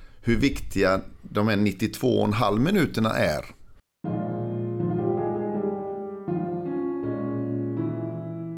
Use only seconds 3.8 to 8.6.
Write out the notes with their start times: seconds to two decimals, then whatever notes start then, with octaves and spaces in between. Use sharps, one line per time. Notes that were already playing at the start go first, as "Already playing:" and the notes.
4.04 A#2 F3 G#3 F4
4.80 F3 F4
4.90 F4
4.98 G3 G4
5.17 G#3 G#4
5.35 G#3 G#4
5.54 G3 G4
6.28 F3 F4
6.66 C#4
7.03 A#2 G#3 C#4
7.77 E3 E4